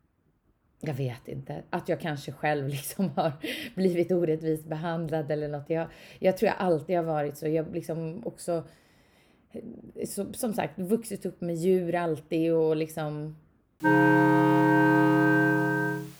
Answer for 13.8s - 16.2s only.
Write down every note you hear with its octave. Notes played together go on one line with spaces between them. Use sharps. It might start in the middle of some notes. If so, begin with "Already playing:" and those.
C#3 F3 D#4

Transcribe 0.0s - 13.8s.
Jag vet inte. Att jag kanske själv liksom har blivit orättvist behandlad eller något. Jag, jag tror jag alltid har varit så. Jag liksom också, så, som sagt, vuxit upp med djur alltid och liksom,